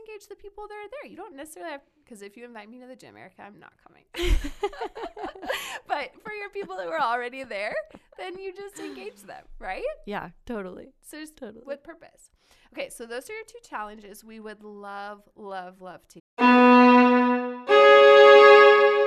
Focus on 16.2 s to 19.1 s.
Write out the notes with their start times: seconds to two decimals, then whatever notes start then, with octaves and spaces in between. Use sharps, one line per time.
16.40 B3
17.69 G#4 C#5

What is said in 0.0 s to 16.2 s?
engage the people that are there. You don't necessarily have, because if you invite me to the gym, Erica, I'm not coming. but for your people who are already there, then you just engage them, right? Yeah, totally. So just Totally. with purpose. Okay, so those are your two challenges. We would love, love, love to